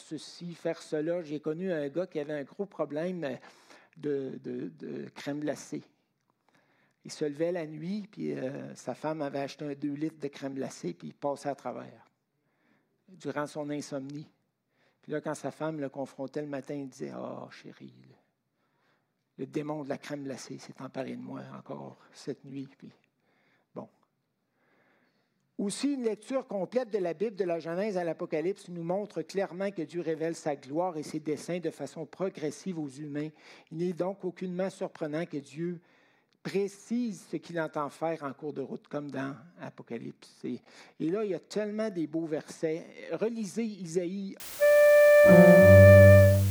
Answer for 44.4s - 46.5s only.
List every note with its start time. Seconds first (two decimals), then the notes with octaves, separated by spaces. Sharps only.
44.62 D5
45.26 F3 F#3
45.62 G2